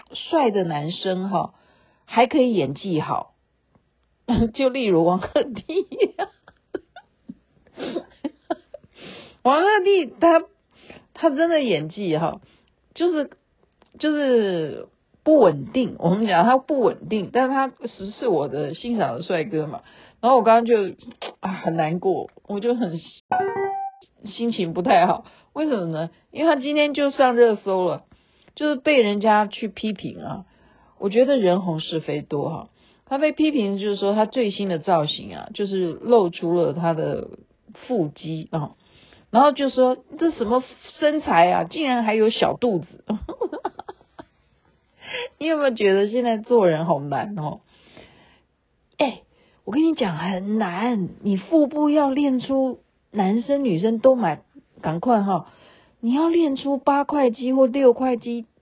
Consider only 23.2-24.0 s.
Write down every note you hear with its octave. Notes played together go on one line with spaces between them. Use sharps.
F#5
G4
A#4
G4
G5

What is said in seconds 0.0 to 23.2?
帅的男生哈，还可以演技好。就例如王鹤棣，王鹤棣他他真的演技哈，就是就是。不稳定，我们讲他不稳定，但是他是是我的欣赏的帅哥嘛。然后我刚刚就啊很难过，我就很